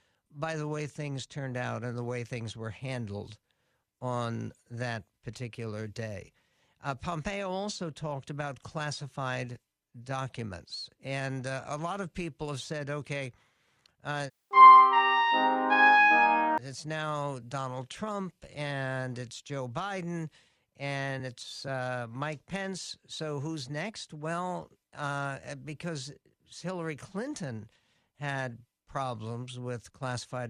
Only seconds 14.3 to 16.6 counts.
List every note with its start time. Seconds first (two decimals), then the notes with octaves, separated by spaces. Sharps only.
14.53 C4 G4 C6
14.91 A#5
15.31 G#3 C4 D#4 G4
15.70 G#5
16.10 G3 A#3 D#4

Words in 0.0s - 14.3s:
by the way things turned out and the way things were handled on that particular day. Uh, Pompeo also talked about classified documents, and uh, a lot of people have said, okay uh,